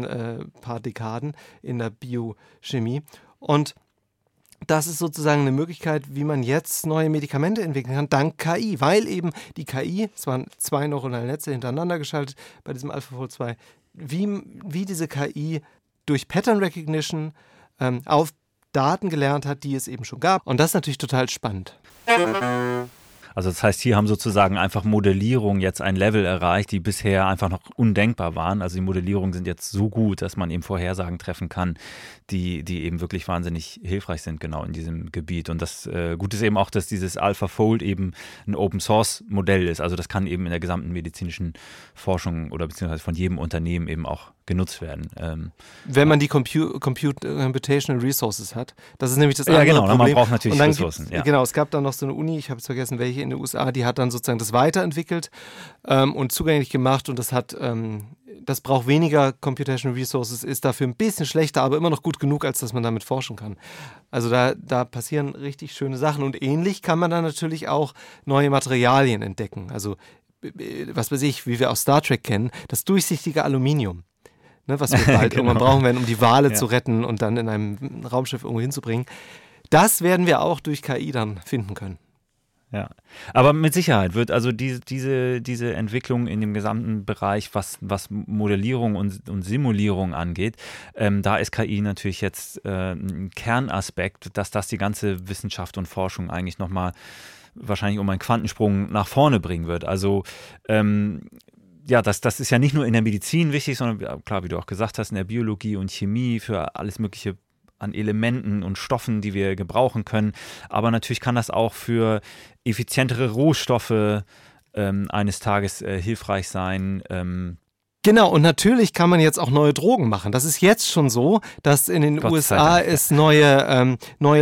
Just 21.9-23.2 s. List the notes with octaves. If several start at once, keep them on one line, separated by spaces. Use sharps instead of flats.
A#3
F3
A2
G3
B2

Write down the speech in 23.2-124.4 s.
Also das heißt, hier haben sozusagen einfach Modellierung jetzt ein Level erreicht, die bisher einfach noch undenkbar waren. Also die Modellierungen sind jetzt so gut, dass man eben Vorhersagen treffen kann, die, die eben wirklich wahnsinnig hilfreich sind, genau in diesem Gebiet. Und das äh, Gute ist eben auch, dass dieses AlphaFold eben ein Open Source Modell ist. Also das kann eben in der gesamten medizinischen Forschung oder beziehungsweise von jedem Unternehmen eben auch genutzt werden. Ähm, Wenn man die Compu Compute Computational Resources hat. Das ist nämlich das andere ja, genau, Problem. man braucht natürlich Ressourcen. Ja. Genau, es gab dann noch so eine Uni, ich habe jetzt vergessen, welche in den USA, die hat dann sozusagen das weiterentwickelt ähm, und zugänglich gemacht und das hat, ähm, das braucht weniger Computational Resources, ist dafür ein bisschen schlechter, aber immer noch gut genug, als dass man damit forschen kann. Also da, da passieren richtig schöne Sachen und ähnlich kann man dann natürlich auch neue Materialien entdecken. Also äh, was weiß ich, wie wir aus Star Trek kennen, das durchsichtige Aluminium ne, was wir bald genau. irgendwann brauchen werden, um die Wale ja. zu retten und dann in einem Raumschiff irgendwo hinzubringen. Das werden wir auch durch KI dann finden können. Ja, aber mit Sicherheit wird also die, diese, diese Entwicklung in dem gesamten Bereich, was, was Modellierung und, und Simulierung angeht, ähm, da ist KI natürlich jetzt äh, ein Kernaspekt, dass das die ganze Wissenschaft und Forschung eigentlich nochmal wahrscheinlich um einen Quantensprung nach vorne bringen wird. Also ähm, ja, das, das ist ja nicht nur in der Medizin wichtig, sondern klar, wie du auch gesagt hast, in der Biologie und Chemie für alles Mögliche an Elementen und Stoffen, die wir gebrauchen können. Aber natürlich kann das auch für effizientere Rohstoffe ähm, eines Tages äh, hilfreich sein. Ähm, Genau, und natürlich kann man jetzt auch neue Drogen machen. Das ist jetzt schon so, dass in den Gott USA Dank, es neue, ähm, neue